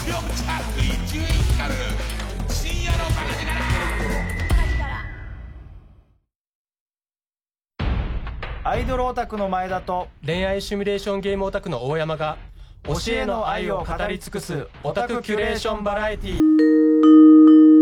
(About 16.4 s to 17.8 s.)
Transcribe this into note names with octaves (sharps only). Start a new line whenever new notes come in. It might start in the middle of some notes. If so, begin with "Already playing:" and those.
Already playing: D#4
A#4
D#4
D#4